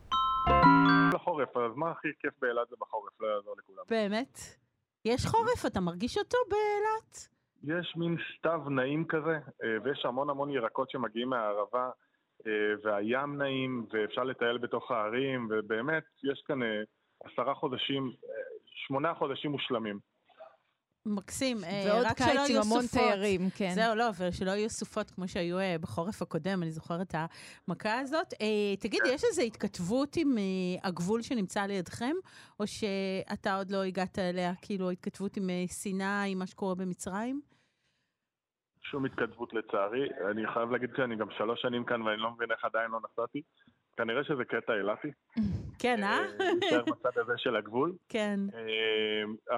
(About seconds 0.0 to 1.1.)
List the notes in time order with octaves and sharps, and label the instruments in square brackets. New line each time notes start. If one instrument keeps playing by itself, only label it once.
[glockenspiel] C6 E6
[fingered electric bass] C#2 [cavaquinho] F4 C5
[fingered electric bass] E3 C#4 [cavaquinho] B5 [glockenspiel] F6
[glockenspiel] D6 G6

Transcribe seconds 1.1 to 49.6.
לחורף, הזמן הכי כיף באילת זה בחורף, לא יעזור לכולם. באמת? יש חורף, אתה מרגיש אותו באילת? יש מין סתיו נעים כזה, אה, ויש המון המון ירקות שמגיעים מהערבה, והים נעים, ואפשר לטייל בתוך הערים, ובאמת, יש כאן עשרה חודשים, שמונה חודשים מושלמים. מקסים. אה, ועוד רק שלא קיץ עם המון. תיירים, כן. זהו, לא, ושלא יהיו סופות כמו שהיו אה, בחורף הקודם, אני זוכרת את המכה הזאת. אה, תגיד, יש איזו התכתבות עם הגבול שנמצא לידכם, או שאתה עוד לא הגעת אליה, כאילו התכתבות עם סיני, עם מה שקורה במצרים? שום התכתבות לצערי, אני חייב להגיד שאני גם שלוש שנים כאן ואני לא מבין איך עדיין לא נסעתי. כנראה שזה קטע אילתי. כן, אה? נשאר בצד הזה של הגבול. כן. אה,